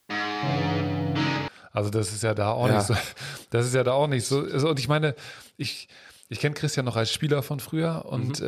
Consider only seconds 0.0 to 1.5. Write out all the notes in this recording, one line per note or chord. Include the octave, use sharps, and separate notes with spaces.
G#2
G2 C#3 E3
D3 G#3 D#4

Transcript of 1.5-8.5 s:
Also das ist ja da auch Ja. nicht so, das ist ja da auch nicht so. Also, und ich meine, ich, ich kenne Christian noch als Spieler von früher und Mhm.